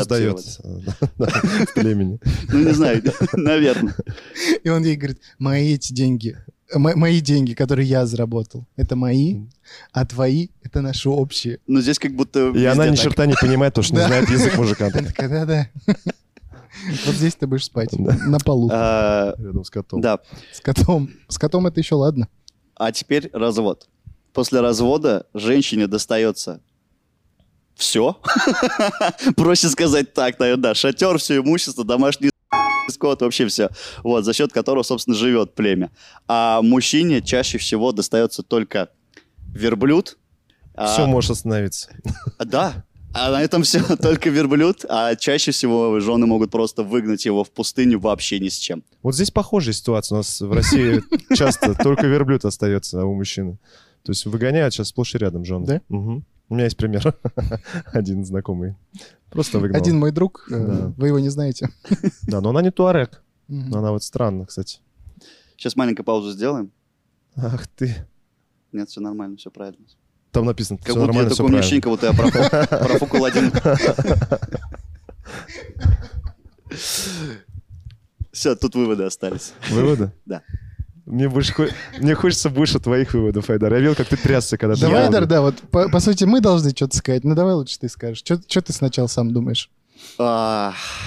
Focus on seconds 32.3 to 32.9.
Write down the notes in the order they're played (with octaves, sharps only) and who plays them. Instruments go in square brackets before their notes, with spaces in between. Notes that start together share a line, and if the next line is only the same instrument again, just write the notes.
[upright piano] G#5 [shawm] C#6
[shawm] C#6